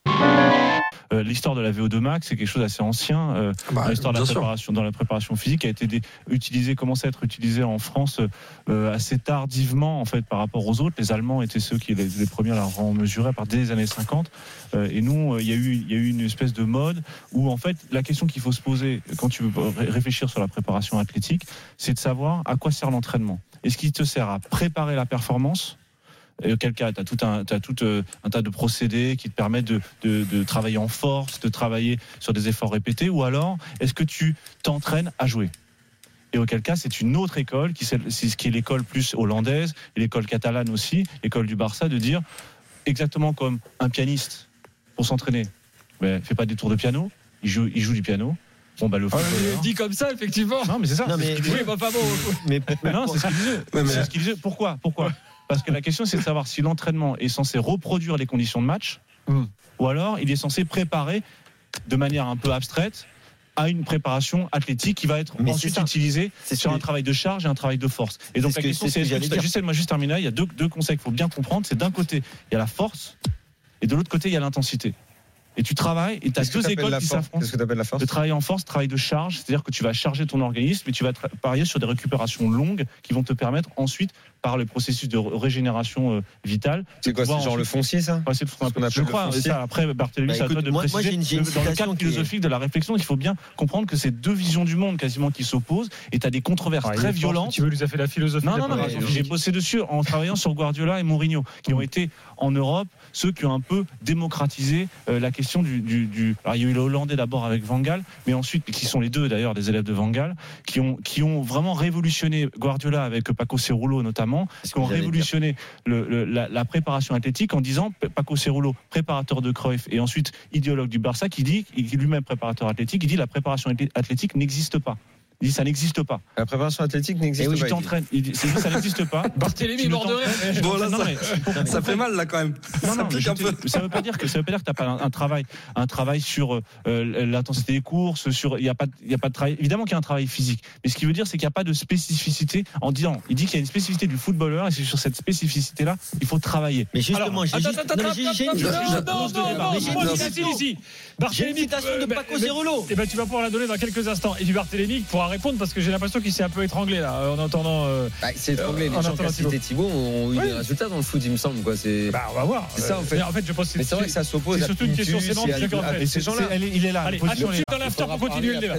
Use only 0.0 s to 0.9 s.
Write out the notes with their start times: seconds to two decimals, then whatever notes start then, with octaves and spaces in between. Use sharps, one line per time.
0.06 D2 G3 F#4 C6 C#6
0.20 F#2 C3 B3 C#4 D4 G#4 D5 F5
0.37 C#5 F5 B5
0.51 D#4 B4 F#5 B5 C6
0.68 A5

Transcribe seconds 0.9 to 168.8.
Euh, l'histoire de la VO2 max, c'est quelque chose d'assez ancien. euh, bah, dans l'histoire de la sûr. préparation, dans la préparation physique, qui a été dé- utilisé, commencé à être utilisé en France euh, assez tardivement en fait par rapport aux autres. Les Allemands étaient ceux qui les, les premiers à la en mesuraient à partir des années 50. Euh, et nous, euh, il y a eu, une espèce de mode où en fait la question qu'il faut se poser quand tu veux ré- réfléchir sur la préparation athlétique, c'est de savoir à quoi sert l'entraînement. Est-ce qu'il te sert à préparer la performance? Et auquel cas, tu as tout, un, t'as tout euh, un tas de procédés qui te permettent de, travailler en force, de travailler sur des efforts répétés, ou alors est-ce que tu t'entraînes à jouer? Et auquel cas, c'est une autre école, qui, ce qui est l'école plus hollandaise, l'école catalane aussi, l'école du Barça, de dire exactement comme un pianiste pour s'entraîner. Ben, fait pas des tours de piano, il joue, il joue du piano. Bon, bah, le Ah, footballeur- Dit comme ça, effectivement. Non, mais c'est ça. Non, ce mais- qu'il disait. Oui, bah, pas bon. Mais Non, c'est ce qu'il disait. Ouais, C'est ce qu'il disait. Pourquoi? Pourquoi? Parce que la question, c'est de savoir si l'entraînement est censé reproduire les conditions de match, Hmm. ou alors il est censé préparer de manière un peu abstraite à une préparation athlétique qui va être Mais ensuite utilisée sur que- un travail de charge et un travail de force. Et donc C'est la que- question, c'est juste, moi juste terminer, il y a deux, deux conseils qu'il faut bien comprendre. C'est d'un côté, il y a la force, et de l'autre côté, il y a l'intensité. Et tu travailles, et tu as deux écoles qui force s'affrontent. Qu'est-ce que t'appelles la force De travailler en force, travail de charge, c'est-à-dire que tu vas charger ton organisme et tu vas parier sur des récupérations longues qui vont te permettre ensuite, par le processus de ré- régénération euh, vitale, C'est quoi C'est genre le foncier, ça Ouais, c'est ce appelle- je le crois, ça, après, Barthélemy, Bah, c'est à toi écoute, de moi- moi, préciser. j'ai une- j'ai une Dans le cadre est- philosophique de la réflexion, il faut bien comprendre que c'est deux visions du monde quasiment qui s'opposent et tu as des controverses Ah, très violentes. Tu veux nous a fait la philosophie. Non, non, non, j'ai bossé dessus en travaillant sur Guardiola et Mourinho, qui ont été en Europe ceux qui ont un peu démocratisé euh, la question du, du, du- Alors, il y a eu le Hollandais d'abord avec Van Gaal, mais ensuite, qui sont les deux d'ailleurs des élèves de Van Gaal, qui ont, qui ont vraiment révolutionné Guardiola avec Paco Cerulo notamment, qui ont révolutionné le, le- la, la préparation athlétique en disant Paco Cerulo, préparateur de Cruyff et ensuite idéologue du Barça, qui dit, qui lui-même préparateur athlétique, il dit la préparation athlétique n'existe pas. Il dit ça n'existe pas. La préparation athlétique n'existe oui, pas. tu t'entraînes. Il dit, ça n'existe pas. Barthélémy, Tu ne mort de t'entraînes- rire. Bon, là, Non, ça- mais- Ça fait mal là quand même. non, ça non, pique je un te- peu. ça veut pas dire que ça veut pas dire que t'as pas un, un travail, un travail sur euh, l'intensité des courses, sur il y a pas, de- il y a pas de travail. Évidemment qu'il y a un travail physique, mais ce qui veut dire c'est qu'il n'y a pas de spécificité en disant, il dit qu'il y a une spécificité du footballeur et c'est sur cette spécificité là il faut travailler. Mais justement, Alors, j'ai une citation- de euh, Paco Cerullo. Eh ben, tu vas pouvoir la donner dans quelques instants. Et Barthélémy répondre parce que j'ai l'impression qu'il s'est un peu étranglé là en entendant. euh, Bah, c'est étranglé. Euh, Les en gens qui ont cité Thibaut ont eu Oui. des résultats dans le foot, il me semble. Quoi. C'est Bah, on va voir. C'est ça, en fait. Mais en fait, je pense que c'est vrai que ça s'oppose c'est surtout une question sémantique, fait. ces gens-là. Il est là. Allez, dans l'after pour continuer le débat.